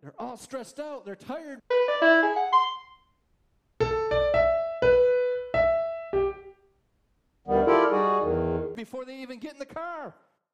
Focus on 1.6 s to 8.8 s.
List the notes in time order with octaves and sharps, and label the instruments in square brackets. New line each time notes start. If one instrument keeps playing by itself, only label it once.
[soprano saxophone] B4
D5
E4
G#4
F#5
C6
[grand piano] A4
D5
E5
B4
E5
G4
[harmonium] D2 D#3 G3 B3
E4 F4 G4 A4 A#4 D5
G3 D#4 F#4 G#4
E2 D#3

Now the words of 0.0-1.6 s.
They're all stressed out. They're tired